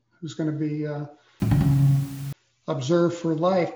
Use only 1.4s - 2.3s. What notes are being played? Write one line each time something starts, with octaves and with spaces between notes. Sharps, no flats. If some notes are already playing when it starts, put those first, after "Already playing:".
A2
D3
C#3